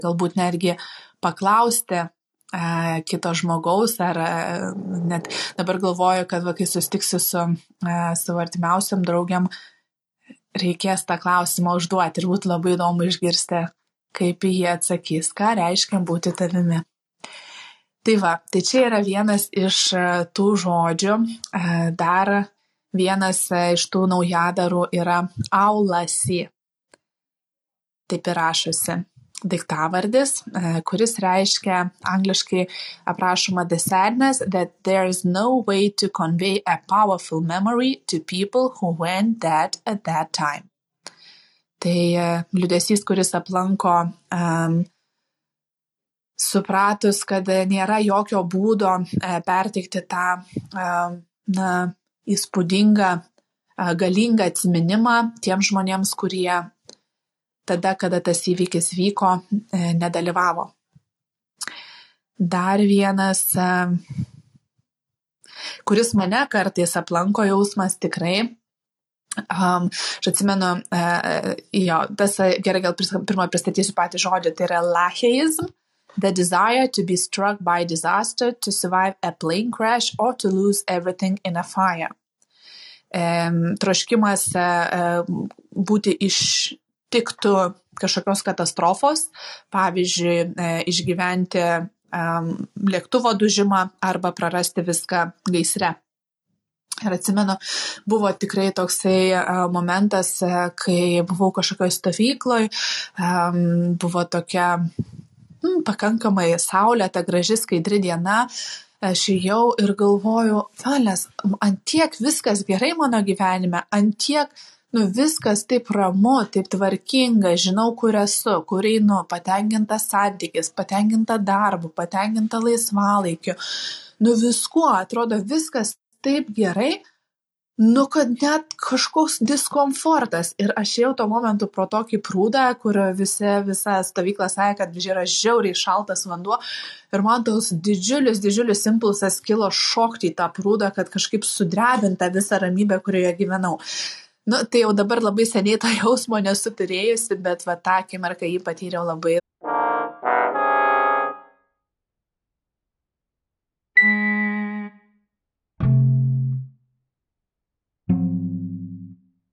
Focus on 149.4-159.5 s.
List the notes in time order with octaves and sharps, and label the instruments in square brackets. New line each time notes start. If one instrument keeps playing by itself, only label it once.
[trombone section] D3 D#3 F3 A#3
E2 G2 B2 D#3
G2 C3 C#4 G#4
[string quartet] G#3 [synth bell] B6
[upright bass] C3 A3
[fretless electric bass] G#2 F3 F#3 C4